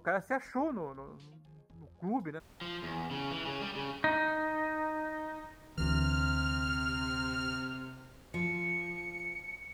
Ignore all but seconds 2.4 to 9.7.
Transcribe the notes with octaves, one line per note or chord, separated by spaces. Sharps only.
F3
E2
C#3
E3
C#3
G3
C#3
D#4
D2 C3 E3 F6
F3 C#7